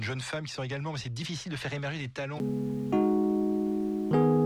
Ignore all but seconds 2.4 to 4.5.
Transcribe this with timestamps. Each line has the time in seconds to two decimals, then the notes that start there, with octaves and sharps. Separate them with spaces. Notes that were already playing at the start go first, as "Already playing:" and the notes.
Already playing: C#3 G#3 B3 G#4
2.93 G#3 D#4 F#4
4.11 D#3 B3 G#4